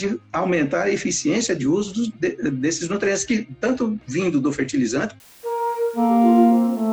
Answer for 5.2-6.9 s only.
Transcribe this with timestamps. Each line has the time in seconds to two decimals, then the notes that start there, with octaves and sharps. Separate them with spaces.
5.44 A#4
5.96 A#3 A4
6.09 G4
6.22 F4
6.36 F4
6.49 C4
6.74 A3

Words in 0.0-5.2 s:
de aumentar a eficiência de uso dos, de, desses nutrientes, que tanto vindo do fertilizante